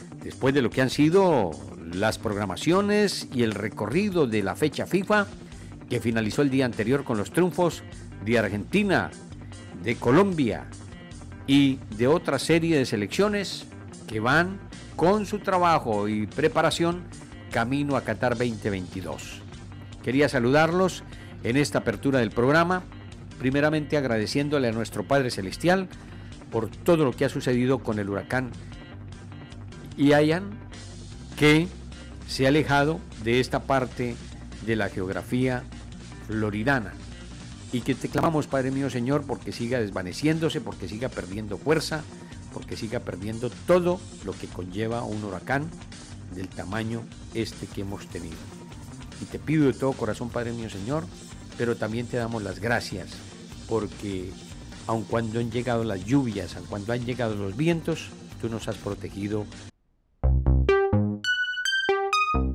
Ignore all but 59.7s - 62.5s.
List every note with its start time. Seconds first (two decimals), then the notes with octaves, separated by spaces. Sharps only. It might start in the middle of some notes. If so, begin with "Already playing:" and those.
60.24 C2
60.47 C2
60.69 G4
60.93 G#2
61.24 F#6
61.65 G6
61.89 G4
62.13 D#6
62.34 C2